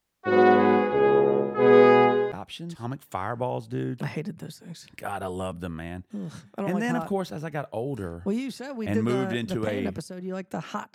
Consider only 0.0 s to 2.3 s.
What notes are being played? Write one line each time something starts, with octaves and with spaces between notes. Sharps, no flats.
G#2 F#3 B3 F#4
G#4
C#2 B2 G#3 G#4
B2 G#3 B3 G#4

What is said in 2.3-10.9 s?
options, atomic fireballs, dude. I hated those things. God, I love them, man. Ugh, And like then of course, as I got older, Well, you said we and moved the, into the pain a- episode. You like the hot